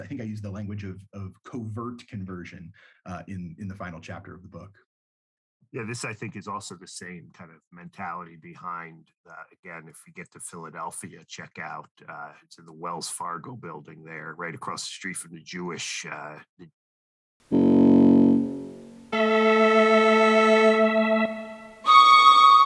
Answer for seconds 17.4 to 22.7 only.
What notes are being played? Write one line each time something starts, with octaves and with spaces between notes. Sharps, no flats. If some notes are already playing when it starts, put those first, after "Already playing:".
F#1
A3 A4 E5
C#6 D#6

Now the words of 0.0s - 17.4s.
I think I use the language of of covert conversion uh, in in the final chapter of the book. Yeah, this I think is also the same kind of mentality behind. Uh, again, if we get to Philadelphia, check out uh, it's in the Wells Fargo building there, right across the street from the Jewish uh, the